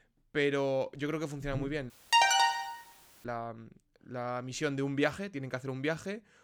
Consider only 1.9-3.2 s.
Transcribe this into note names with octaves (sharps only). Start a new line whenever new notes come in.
A#5
G5
F#6
A#5